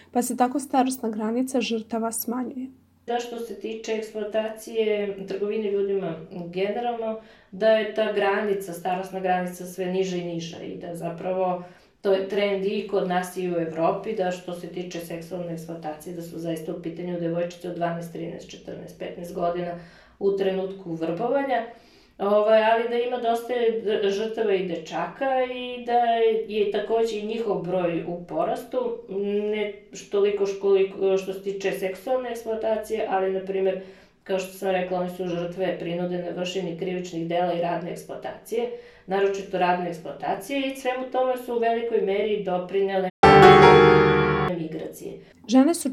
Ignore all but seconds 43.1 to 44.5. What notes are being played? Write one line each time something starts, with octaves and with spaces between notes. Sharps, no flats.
D#2 D3 G3 G4 A4
F#4 G#4
G#4 A#4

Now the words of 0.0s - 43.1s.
pa se tako starostna granica žrtava smanjuje. Da što se tiče eksploatacije trgovine ljudima generalno, da je ta granica, starostna granica sve niža i niža i da zapravo to je trend i kod nas i u Evropi, da što se tiče seksualne eksploatacije, da su zaista u pitanju devojčice od 12, 13, 14, 15 godina u trenutku vrbovanja. Ovaj, ali da ima dosta žrtava i dečaka i da je takođe i njihov broj u porastu, ne toliko školiko, što se tiče seksualne eksploatacije, ali, na primer, kao što sam rekla, oni su žrtve prinudene vršenje krivičnih dela i radne eksploatacije, naročito radne eksploatacije i svemu tome su u velikoj meri doprinele